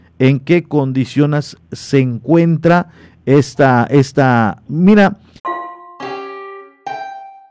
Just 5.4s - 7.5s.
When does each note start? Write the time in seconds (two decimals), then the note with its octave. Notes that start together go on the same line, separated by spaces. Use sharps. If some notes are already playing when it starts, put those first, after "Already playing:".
5.45 F4 F5 C6
6.00 C#4 G4 F#5 C#6
6.86 G5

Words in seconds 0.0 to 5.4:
en qué condiciones se encuentra esta, esta, mira,